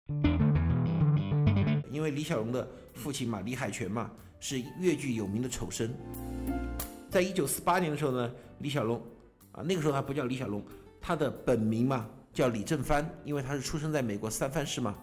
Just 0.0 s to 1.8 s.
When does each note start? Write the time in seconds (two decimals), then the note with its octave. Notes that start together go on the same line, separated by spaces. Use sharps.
0.09 D3
0.24 E2 D4
0.40 D3 A3
0.55 E2 E3
0.69 B2
0.85 G2
1.00 D3
1.16 G2
1.31 D3
1.46 G2 A3
1.56 G3
1.62 D3
1.67 A3